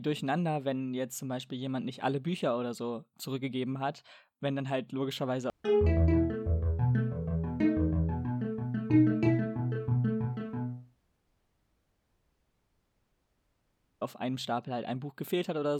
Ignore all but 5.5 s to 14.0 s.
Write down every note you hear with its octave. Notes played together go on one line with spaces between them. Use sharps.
A3 G#4
E2
E4
E2
E4
B2
A3
E2
E2
B2
A3
E2
E2
B2
A3 D#4
E2
E2
B2
B2
A3
B2
A3
B2 D#4
A3
B2 E4
A3
B2
A3
B2
A3
B2
A3
B2